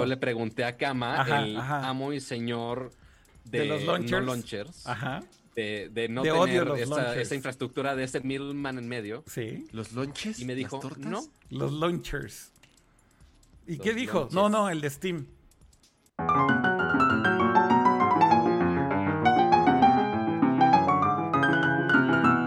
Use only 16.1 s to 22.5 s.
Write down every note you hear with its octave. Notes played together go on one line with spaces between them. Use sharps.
E2
D6
C#3 C6
B2 F#6
F#3 F#6
E2 F6
F6
C3
E6
A2 F6
F#3 G6
A#2 C#6
F#3 A5
B2 A#5
F#3 B5
G#2 C6
B5
E3
A5
A#2 G#5
F3
F2
C#3
G2
D#3
A#2 F#5
F3 G5
E2 G#5
C3 F#5
B2 G5
G#3
A2
E3
C3
E3 G5
F#2 G#5
D3 C#6
G#2 D6
E3
C#3 D#6
G6
E3 F#6
C#3 F#6
F3
F#6
C3 F6
E3 F6
B2 E6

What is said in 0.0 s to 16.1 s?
Yo le pregunté a Kama, Ajá, el ajá. amo y señor de, De los launchers. no launchers, Ajá, de, de no De tener esa, launchers. esa infraestructura de ese middleman en medio. sí. ¿Los lonches? Y me dijo, no, Los launchers. ¿Y Los qué dijo? launchers. No, no, el de Steam.